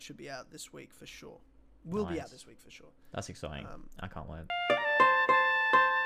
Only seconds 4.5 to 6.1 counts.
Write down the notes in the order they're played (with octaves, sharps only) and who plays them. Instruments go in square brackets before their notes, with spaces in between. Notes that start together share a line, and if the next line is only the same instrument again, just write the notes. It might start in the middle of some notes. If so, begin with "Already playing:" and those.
Already playing: [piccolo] F5
[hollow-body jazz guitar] D5
[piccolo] A#5
A5
[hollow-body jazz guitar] C5
[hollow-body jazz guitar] C5 [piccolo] A5
[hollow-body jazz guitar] C5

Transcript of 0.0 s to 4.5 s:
should be out this week for sure. Will be out this week for sure. That's exciting. Um, I can't wait.